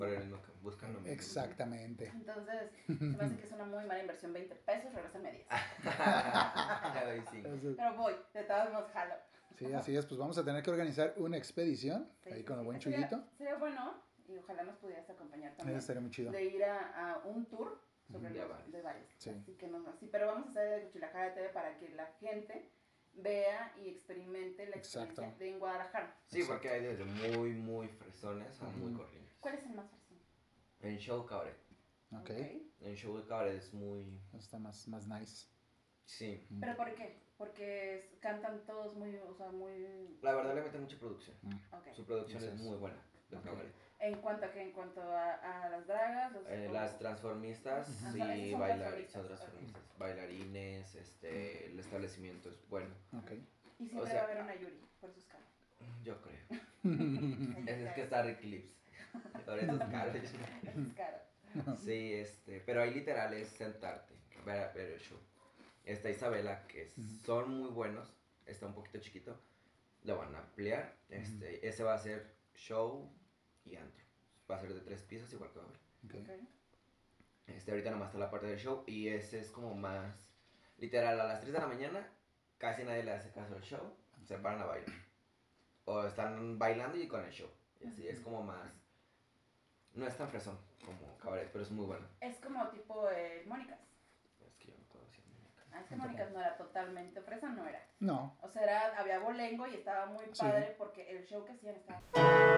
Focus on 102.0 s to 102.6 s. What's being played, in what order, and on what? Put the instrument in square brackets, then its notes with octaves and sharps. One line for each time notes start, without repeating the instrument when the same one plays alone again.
[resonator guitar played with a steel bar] F2 C#3 E3 A3 [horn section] A4 B4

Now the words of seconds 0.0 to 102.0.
Por el mismo buscan lo mismo. Exactamente. Entonces, se me hace que es una muy mala inversión, 20 pesos, regresame 10. Ya doy cinco. Eso- Pero voy, de todos modos jalo. Sí, así es. Pues vamos a tener que organizar una expedición, Sí, ahí con el sí, buen sería- Chuyito. Sería bueno, y ojalá nos pudieras acompañar también. Eso estaría muy chido. de ir a, a un tour sobre. De los bares. de bares. Sí. Así que no, así, pero vamos a hacer de Cuchilajara TV para que la gente vea y experimente la experiencia Exacto. de en Guadalajara. Sí, porque hay desde muy, muy fresones a muy Ujú. corrientes. ¿Cuál es el más fácil? En show cabaret. Ok. En show de cabaret es muy... Está más, más nice. Sí. ¿Pero por qué? Porque es- cantan todos muy, o sea, muy... La verdad le meten mucha producción. Ok. Su producción es. muy buena ¿En cuanto a qué? ¿En cuanto a, a las dragas? Los- Eh, o- las transformistas, Ujú. sí, esas son transformistas, son transformistas. Bailarines, este, el establecimiento es bueno, Ok. Y siempre o sea- va a haber una Yuri, por sus caras. yo creo. Es, es que está Rick Lips. Por eso es caro. Es caro. Sí, este, pero ahí literal es sentarte, ver, ver el show. Está Isabela, que son muy buenos, está un poquito chiquito, lo van a ampliar. Este, Ese va a ser show y antro. Va a ser de tres piezas, igual que va a haber. Ok. Ok. Este, ahorita nomás está la parte del show y ese es como más, literal, a las 3 de la mañana casi nadie le hace caso al show, se paran a bailar. O están bailando y con el show. Y así es como más, no es tan fresón como cabaret, pero es muy bueno. Es como tipo eh, Mónicas. Es que yo no puedo decir Mónica. Ah, es que Mónicas no era totalmente fresa, no era. No. O sea, era, había bolengo y estaba muy Sí. padre porque el show que hacían estaba...